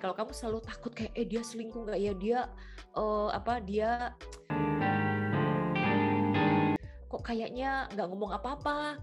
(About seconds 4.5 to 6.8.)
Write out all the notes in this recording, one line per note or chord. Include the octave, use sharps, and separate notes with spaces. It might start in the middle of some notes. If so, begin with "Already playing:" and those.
Already playing: D#2 D3 G#3 D4
G#2 D#3 G3 G4
D2 D3 F3 G#3
G4
G#2 G3 A#3 D4 G#4
G2 D#3 G#3 D4 G#4